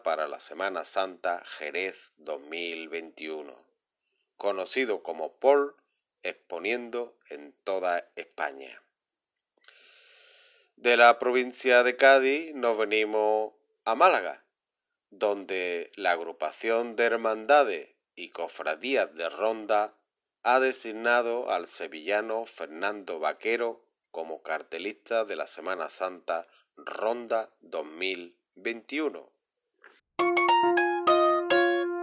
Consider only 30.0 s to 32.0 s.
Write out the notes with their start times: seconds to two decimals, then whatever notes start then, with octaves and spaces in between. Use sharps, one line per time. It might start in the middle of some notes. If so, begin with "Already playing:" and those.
30.19 F4 C#6
30.37 C#6
30.49 A#5
30.63 F4
30.77 G#5
31.07 F4 D#5
31.50 F4 C#5